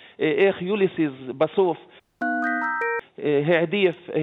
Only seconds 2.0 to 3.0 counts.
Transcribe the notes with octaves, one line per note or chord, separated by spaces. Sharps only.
B3 D#4 F5 F#6
D#6 G6 A#6 B6
A#5 E6 G6
A#4 A#6 D7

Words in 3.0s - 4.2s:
אה, העדיף,